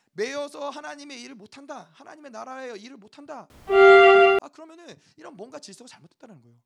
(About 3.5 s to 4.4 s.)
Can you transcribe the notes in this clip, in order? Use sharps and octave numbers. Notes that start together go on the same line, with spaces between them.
G4 F5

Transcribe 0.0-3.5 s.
매여서 하나님의 일을 못한다. 하나님의 나라의 일을 못한다.